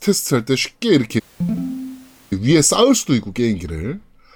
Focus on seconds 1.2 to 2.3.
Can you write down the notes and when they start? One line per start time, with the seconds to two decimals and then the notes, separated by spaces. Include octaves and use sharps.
1.40 F3
1.49 A3
1.57 C4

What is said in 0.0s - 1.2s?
테스트 할때 쉽게 이렇게